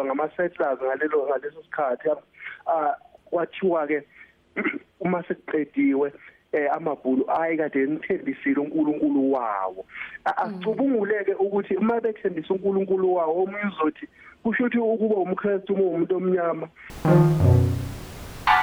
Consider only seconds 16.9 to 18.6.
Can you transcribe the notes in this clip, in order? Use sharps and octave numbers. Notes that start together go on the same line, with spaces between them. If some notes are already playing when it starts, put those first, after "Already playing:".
D#3 F3
F#2 B2
F#5 G#5 A5 B5 D6 F6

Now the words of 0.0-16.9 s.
ngama-settlers ngalelo ngaleso sikhathi kwathiwa ke uma sekuqediwe eh amabhunu ayikade nithembisile uNkulunkulu wawo. A- acubunguleke ukuthi uma bethembisa uNkulunkulu wawo omunye uzothi kusho ukuthi ukuba umKristu uma umuntu omnyama